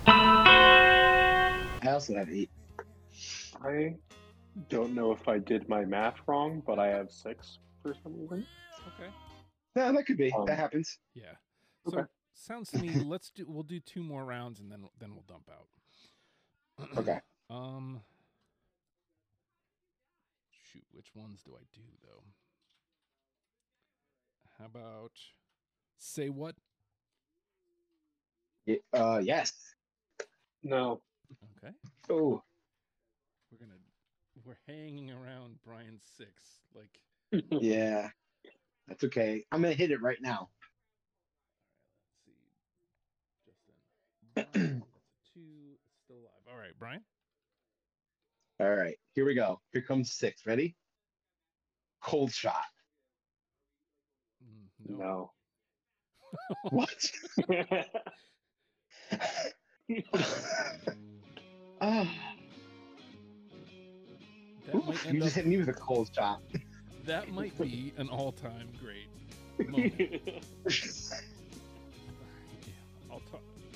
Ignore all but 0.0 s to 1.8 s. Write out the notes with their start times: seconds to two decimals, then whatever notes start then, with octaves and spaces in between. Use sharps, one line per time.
0.08 A3 B5 E6
0.46 F#4 C5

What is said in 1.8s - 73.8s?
I also have eight. I don't know if I did my math wrong, but I have six for some reason. Okay. No, that could be. Um, that happens. Yeah. So Okay. sounds to me. Let's do. We'll do two more rounds and then then we'll dump out. Okay. Um. Shoot, which ones do I do though? How about say what? Y- Uh, yes. No. Okay, Oh, we're gonna we're hanging around Bryan six. Like, yeah. That's okay. I'm gonna hit it right now. all right, let's see. Justin, Bryan, a two. It's still alive. All right, Bryan. All right. Here we go. Here comes six. Ready? Cold shot. Mm, no. No. What? That might you just up, hit me with a cold shot. that might be an all-time great moment. Yeah, I'll talk